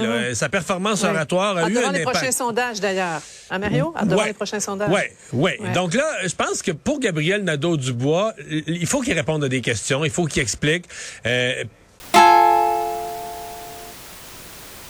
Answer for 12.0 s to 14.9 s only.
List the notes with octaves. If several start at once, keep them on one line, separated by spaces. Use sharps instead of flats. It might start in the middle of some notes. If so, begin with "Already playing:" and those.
F4 A4 G#5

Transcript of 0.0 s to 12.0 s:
Mhm. Sa performance oratoire a eu devant les prochains sondages, d'ailleurs. Hein, Mario? devant les prochains sondages. Oui, ouais. Donc là, je pense que pour Gabriel Nadeau-Dubois, il faut qu'il réponde à des questions, il faut qu'il explique. Euh,